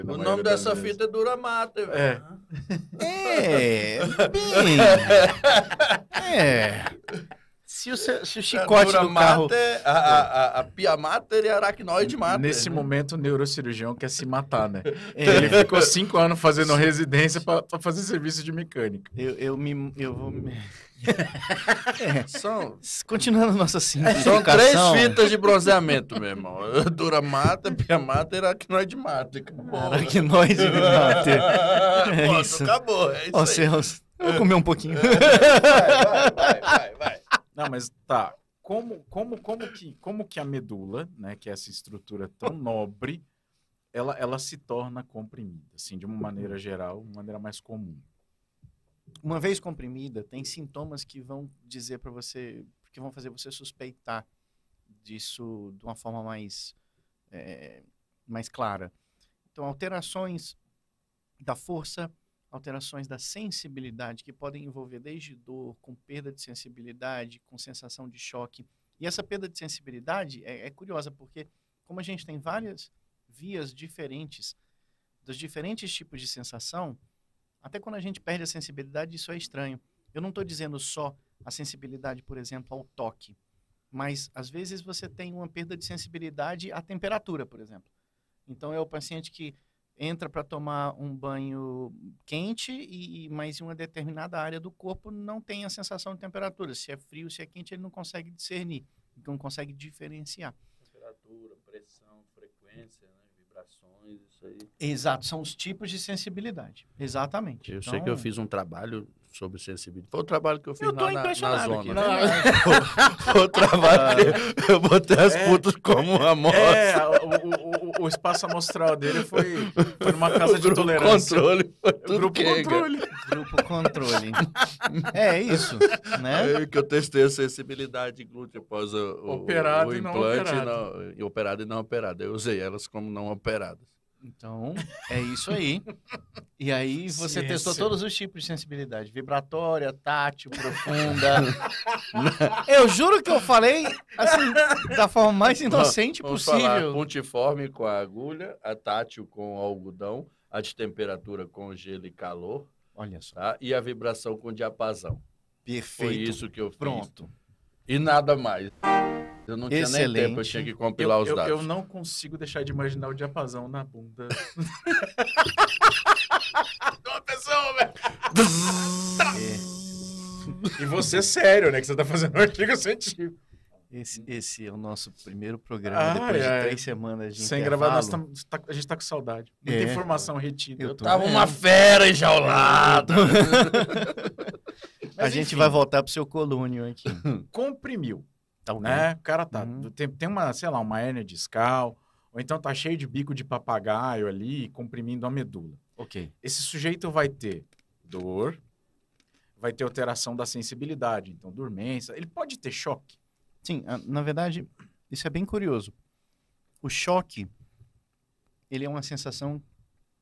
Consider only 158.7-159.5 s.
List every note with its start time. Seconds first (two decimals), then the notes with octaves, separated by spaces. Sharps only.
158.83 D#3 G3 A#3 D#4 G4